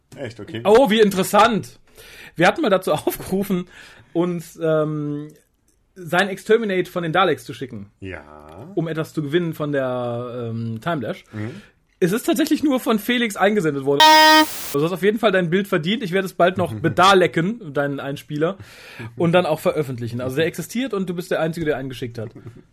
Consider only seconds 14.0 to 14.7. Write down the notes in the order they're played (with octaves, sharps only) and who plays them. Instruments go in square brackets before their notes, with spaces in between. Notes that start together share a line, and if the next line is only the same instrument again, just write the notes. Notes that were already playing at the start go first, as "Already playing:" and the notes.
Already playing: [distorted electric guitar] D#4